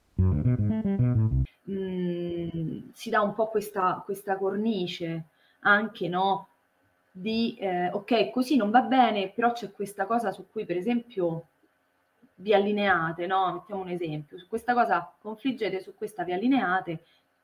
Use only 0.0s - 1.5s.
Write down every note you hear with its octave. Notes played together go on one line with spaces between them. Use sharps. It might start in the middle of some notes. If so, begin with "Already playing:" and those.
F#2
D2
B2
G#2
A3
G3
B2
A2
C2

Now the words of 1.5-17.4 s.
mh, mm, si dà un po' questa, questa cornice anche no? di eh, ok, così non va bene, però c'è questa cosa su cui per esempio vi allineate, no? Mettiamo un esempio, su questa cosa confliggete, su questa vi allineate,